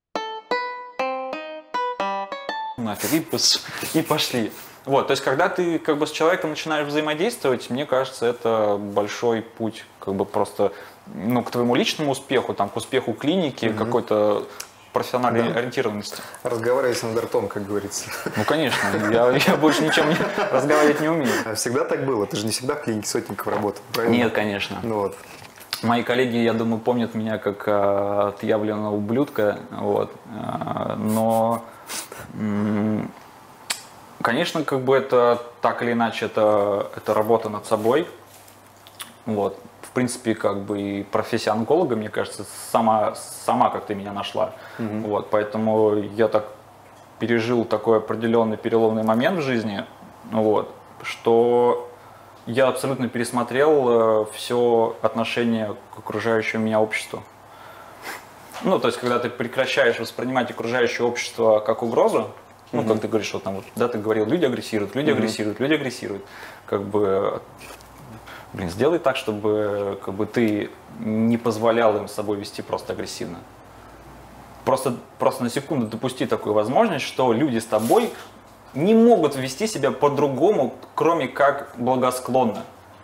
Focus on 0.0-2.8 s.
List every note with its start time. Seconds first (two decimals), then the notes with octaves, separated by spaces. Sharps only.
0.15 A4
0.51 B4
0.99 C4
1.33 D#4
1.74 B4
2.00 G3
2.32 C#5
2.49 A5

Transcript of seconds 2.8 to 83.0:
нафиг, и, пос- и пошли. Вот, то есть, когда ты как бы с человеком начинаешь взаимодействовать, мне кажется, это большой путь, как бы просто, ну, к твоему личному успеху, там, к успеху клиники, какой-то профессиональной ориентированности. Разговаривай с ртом, как говорится. Ну, конечно, я, я больше ничем не, разговаривать не умею. А Всегда так было? Ты же не всегда в клинике Сотников работал, правильно? Нет, конечно. Ну вот. Мои коллеги, я думаю, помнят меня как э, отъявленного ублюдка, вот. Э, но, конечно, как бы это так или иначе это это работа над собой, вот. В принципе, как бы и профессия онколога, мне кажется, сама сама как ты меня нашла, вот. Поэтому я так пережил такой определенный переломный момент в жизни, вот, что я абсолютно пересмотрел все отношение к окружающему меня обществу. Ну, то есть, когда ты прекращаешь воспринимать окружающее общество как угрозу, ну, как ты говоришь, вот там вот, да, ты говорил, люди агрессируют, люди агрессируют, люди агрессируют, как бы, блин, сделай так, чтобы как бы ты не позволял им с собой вести просто агрессивно. Просто, просто на секунду допусти такую возможность, что люди с тобой не могут вести себя по-другому, кроме как благосклонно.